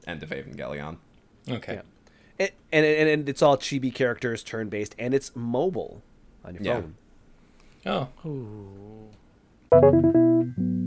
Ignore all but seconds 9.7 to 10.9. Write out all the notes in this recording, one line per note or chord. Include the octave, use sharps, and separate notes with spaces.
F#2 C#3 E3 B3 B4 E5
G#4 C#5
E4
E4
B2 B3 E4
G#2 F#3 B3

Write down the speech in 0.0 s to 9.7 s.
End of Evangelion. Okay. Yeah. It, and, and and it's all chibi characters, turn based, and it's mobile on your Yeah. phone. Oh.